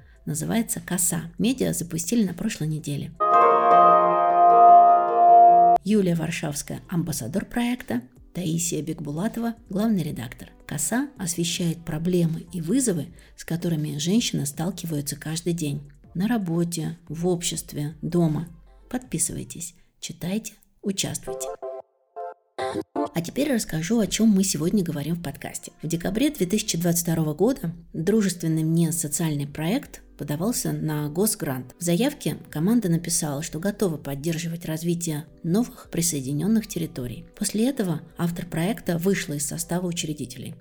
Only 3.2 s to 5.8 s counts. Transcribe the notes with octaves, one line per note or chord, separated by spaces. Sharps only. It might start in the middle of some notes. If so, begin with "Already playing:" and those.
Already playing: F3 F4 G#4 D#5
A#3 C5
A#4 C#5
A#3
F3 C5 D#5
F4
F3
F4
A#3
A#3
F4
A#3
A#3
F3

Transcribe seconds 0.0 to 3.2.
называется «Коса». Медиа запустили на прошлой неделе.